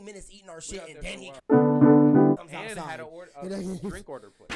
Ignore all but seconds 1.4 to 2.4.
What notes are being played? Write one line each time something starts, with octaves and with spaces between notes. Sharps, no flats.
D3 B3 D4 A4
D3 B3 D4 A4
D3 G3 B3 E4 G4